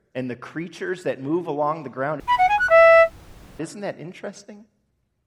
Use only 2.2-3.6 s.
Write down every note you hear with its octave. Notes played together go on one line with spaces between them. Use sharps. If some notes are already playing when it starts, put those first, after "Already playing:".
B5
F#5
G#5
F#6
E5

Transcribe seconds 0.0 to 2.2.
and the creatures that move along the ground.